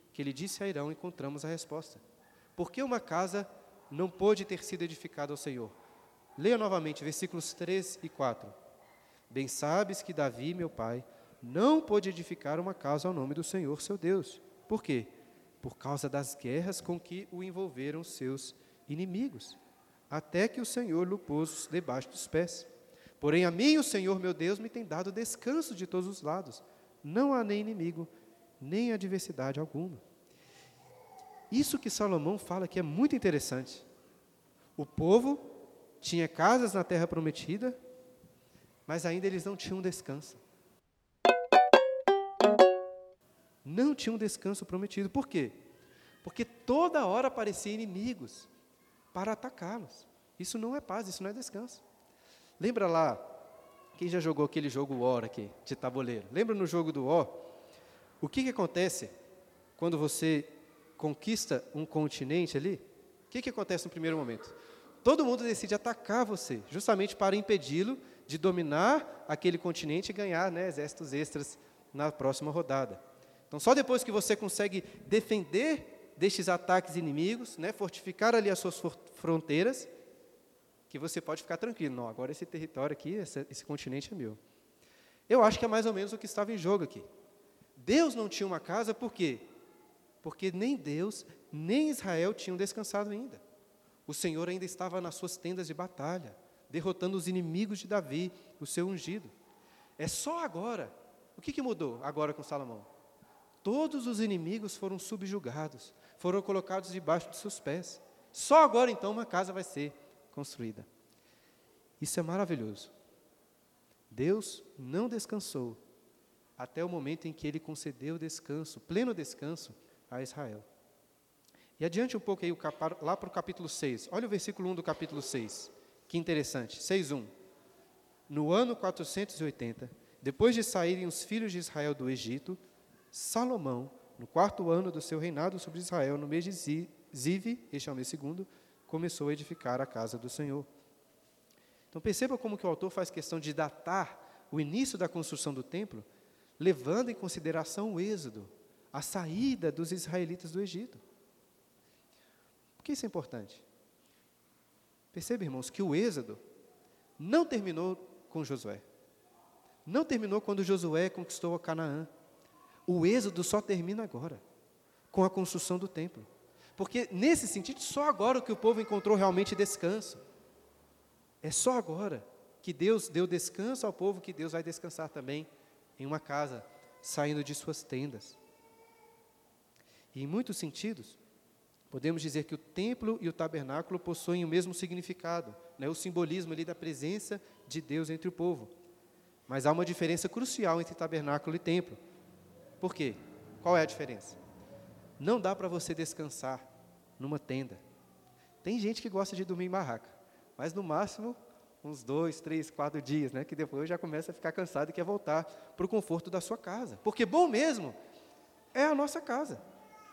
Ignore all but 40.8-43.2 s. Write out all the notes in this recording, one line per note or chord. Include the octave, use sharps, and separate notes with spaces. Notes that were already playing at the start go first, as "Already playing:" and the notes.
B4 F5
B4 D5 F#5
C5 C#5 A#5
G4
G#3 A#3
F#4 C#5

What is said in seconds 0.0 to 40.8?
que ele disse a Irão, encontramos a resposta. Por que uma casa não pôde ter sido edificado ao Senhor. Leia novamente versículos 3 e 4. Bem sabes que Davi, meu pai, não pôde edificar uma casa ao nome do Senhor seu Deus. Por quê? Por causa das guerras com que o envolveram seus inimigos, até que o Senhor lhe pôs debaixo dos pés. Porém, a mim o Senhor meu Deus me tem dado descanso de todos os lados. Não há nem inimigo, nem adversidade alguma. Isso que Salomão fala aqui é muito interessante. O povo tinha casas na terra prometida, mas ainda eles não tinham descanso.